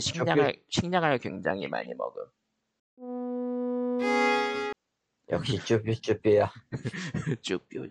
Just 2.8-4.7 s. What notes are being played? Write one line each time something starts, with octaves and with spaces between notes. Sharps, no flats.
B3
C#4 G#4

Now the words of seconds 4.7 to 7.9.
역시 쭈삐쭈삐야. 쭈뷰